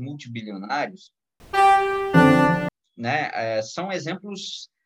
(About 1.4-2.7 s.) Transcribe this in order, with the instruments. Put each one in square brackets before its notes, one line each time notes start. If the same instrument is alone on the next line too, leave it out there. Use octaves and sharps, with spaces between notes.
[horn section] G4
[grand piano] D3 F3 C4 [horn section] D4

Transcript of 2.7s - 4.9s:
né, é, são exemplos